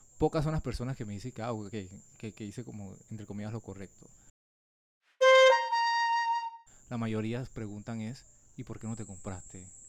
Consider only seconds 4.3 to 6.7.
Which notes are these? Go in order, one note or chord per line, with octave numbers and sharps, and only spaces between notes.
C5
A#5
A#5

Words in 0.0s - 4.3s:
pocas son las personas que me dicen que, ah, ok, que, que hice como, entre comillas, lo correcto.